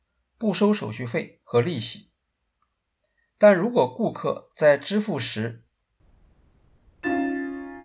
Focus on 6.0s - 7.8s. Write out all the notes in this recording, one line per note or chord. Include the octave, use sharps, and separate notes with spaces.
C#4 D#4 F4 A6 E7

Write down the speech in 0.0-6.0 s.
不收手续费和利息。但如果顾客在支付时